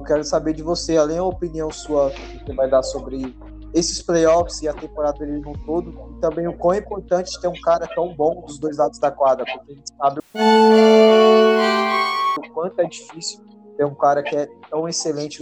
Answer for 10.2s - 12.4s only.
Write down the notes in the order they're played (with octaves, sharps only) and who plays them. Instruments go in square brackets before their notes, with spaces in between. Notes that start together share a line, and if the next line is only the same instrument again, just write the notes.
[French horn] A3 [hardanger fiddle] F#5 A5
[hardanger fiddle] D5 F5
F#4
G4 C6
C#6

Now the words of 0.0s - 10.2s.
quero saber de você, além da opinião sua que você vai dar sobre esses playoffs e a temporada dele no todo, e também o quão importante ter um cara tão bom dos dois lados da quadra, porque a gente sabe